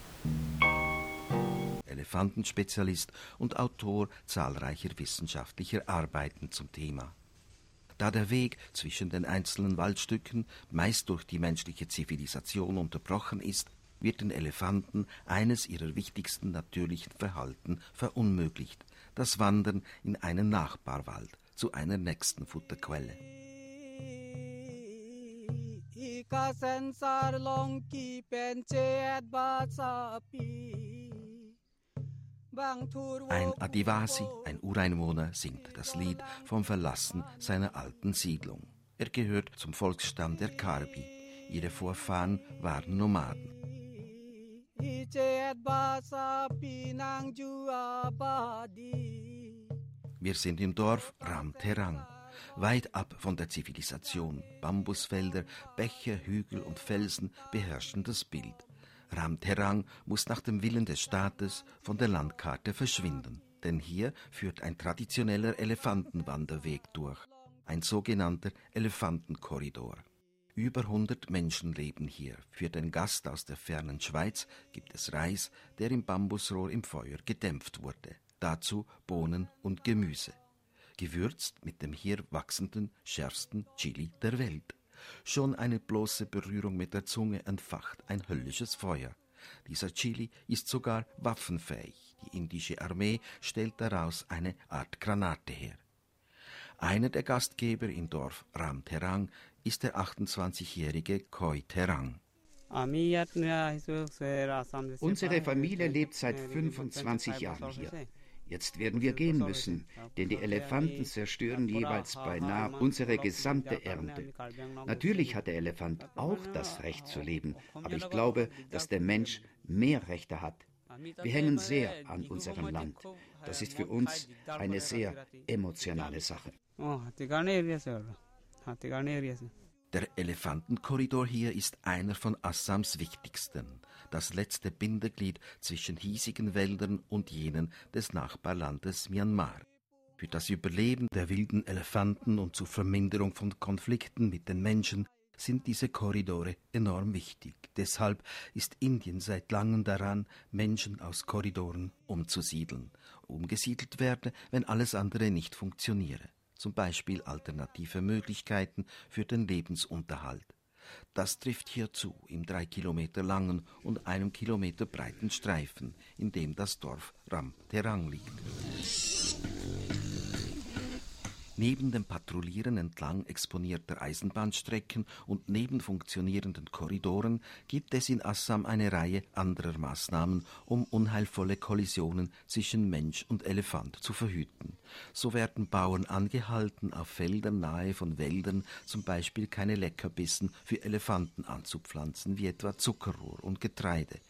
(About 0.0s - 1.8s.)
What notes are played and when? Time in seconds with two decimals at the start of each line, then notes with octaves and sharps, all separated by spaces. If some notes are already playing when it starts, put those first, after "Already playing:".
0.25 C#2 D#3 A#3
0.62 D#4 G4 C5 C#6
1.30 A#2 C#3 F#3 B3 G4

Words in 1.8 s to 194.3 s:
Elefantenspezialist und Autor zahlreicher wissenschaftlicher Arbeiten zum Thema. Da der Weg zwischen den einzelnen Waldstücken meist durch die menschliche Zivilisation unterbrochen ist, wird den Elefanten eines ihrer wichtigsten natürlichen Verhalten verunmöglicht, das Wandern in einen Nachbarwald, zu einer nächsten Futterquelle. Ein Adivasi, ein Ureinwohner, singt das Lied vom Verlassen seiner alten Siedlung. Er gehört zum Volksstamm der Karbi. Ihre Vorfahren waren Nomaden. Wir sind im Dorf Ramterang, weit ab von der Zivilisation. Bambusfelder, Bäche, Hügel und Felsen beherrschen das Bild. Ramterang muss nach dem Willen des Staates von der Landkarte verschwinden, denn hier führt ein traditioneller Elefantenwanderweg durch, ein sogenannter Elefantenkorridor. Über 100 Menschen leben hier. Für den Gast aus der fernen Schweiz gibt es Reis, der im Bambusrohr im Feuer gedämpft wurde dazu Bohnen und Gemüse, gewürzt mit dem hier wachsenden, schärfsten Chili der Welt. Schon eine bloße Berührung mit der Zunge entfacht ein höllisches Feuer. Dieser Chili ist sogar waffenfähig. Die indische Armee stellt daraus eine Art Granate her. Einer der Gastgeber im Dorf Ram Terang ist der 28-jährige Koi Terang. Unsere Familie lebt seit 25 Jahren hier. Jetzt werden wir gehen müssen, denn die Elefanten zerstören jeweils beinahe unsere gesamte Ernte. Natürlich hat der Elefant auch das Recht zu leben, aber ich glaube, dass der Mensch mehr Rechte hat. Wir hängen sehr an unserem Land. Das ist für uns eine sehr emotionale Sache. Der Elefantenkorridor hier ist einer von Assams wichtigsten, das letzte Bindeglied zwischen hiesigen Wäldern und jenen des Nachbarlandes Myanmar. Für das Überleben der wilden Elefanten und zur Verminderung von Konflikten mit den Menschen sind diese Korridore enorm wichtig. Deshalb ist Indien seit langem daran, Menschen aus Korridoren umzusiedeln. Umgesiedelt werde, wenn alles andere nicht funktioniere zum Beispiel alternative Möglichkeiten für den Lebensunterhalt. Das trifft hier zu im drei Kilometer langen und einem Kilometer breiten Streifen, in dem das Dorf Ram Terang liegt. Neben dem Patrouillieren entlang exponierter Eisenbahnstrecken und neben funktionierenden Korridoren gibt es in Assam eine Reihe anderer Maßnahmen, um unheilvolle Kollisionen zwischen Mensch und Elefant zu verhüten. So werden Bauern angehalten, auf Feldern nahe von Wäldern zum Beispiel keine Leckerbissen für Elefanten anzupflanzen, wie etwa Zuckerrohr und Getreide,